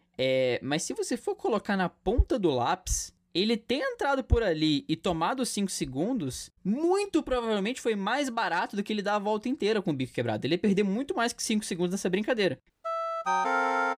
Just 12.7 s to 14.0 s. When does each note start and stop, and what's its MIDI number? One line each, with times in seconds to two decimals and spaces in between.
12.85 13.21 76
13.26 13.44 54
13.26 13.44 79
13.26 13.44 87
13.44 13.93 60
13.44 13.93 69
13.44 13.93 70
13.44 13.93 77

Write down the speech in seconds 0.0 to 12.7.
É, mas se você for colocar na ponta do lápis, ele ter entrado por ali e tomado 5 segundos, muito provavelmente foi mais barato do que ele dar a volta inteira com o bico quebrado. Ele ia perder muito mais que 5 segundos nessa brincadeira.